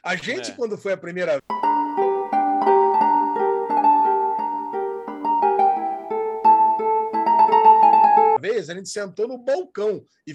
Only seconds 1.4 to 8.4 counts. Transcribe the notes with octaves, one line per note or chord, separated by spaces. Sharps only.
B5
D4 A#5
G4 B4
D4 G5
B5
G4 B4 A#5
A5
D4 A#5
G4 A#4
D4 A5
G#5
A5
G4 A#4
D4 A#5
G4 A#4
D4 B5
A#5
G4 A#4 G#5
G5
E4
A4
E4 A5
A4
E4 A5
A#5
A5
A4 A#5
A5
E4 G#5
A5
G#5
A4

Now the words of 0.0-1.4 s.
A gente, É. quando foi a primeira